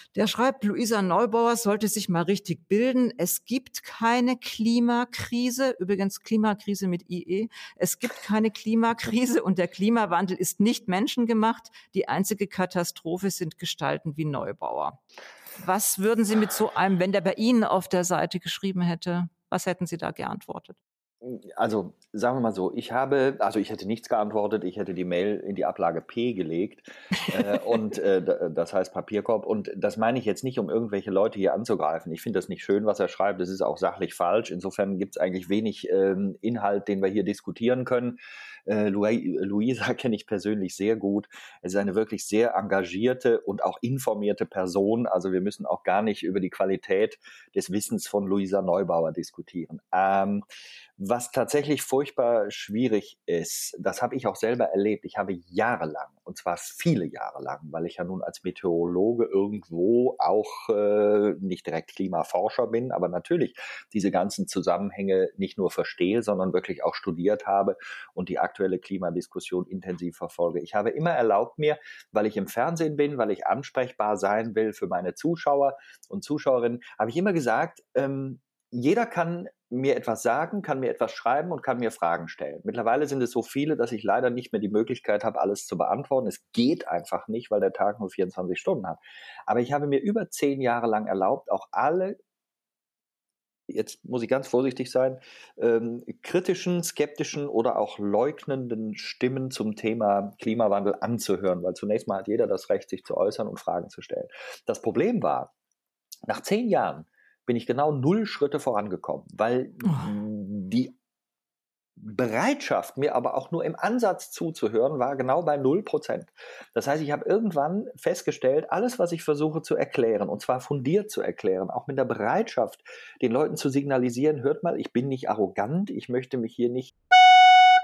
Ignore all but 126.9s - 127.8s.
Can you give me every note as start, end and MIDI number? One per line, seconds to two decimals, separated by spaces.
127.12 127.76 78